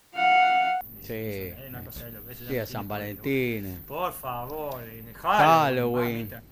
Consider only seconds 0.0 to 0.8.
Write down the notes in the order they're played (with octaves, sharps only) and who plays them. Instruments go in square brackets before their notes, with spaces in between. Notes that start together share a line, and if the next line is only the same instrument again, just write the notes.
[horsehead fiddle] F5 F#5